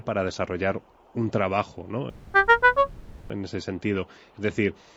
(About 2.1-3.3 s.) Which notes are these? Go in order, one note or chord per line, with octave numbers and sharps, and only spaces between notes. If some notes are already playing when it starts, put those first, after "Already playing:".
G4
A#4
B4
C#5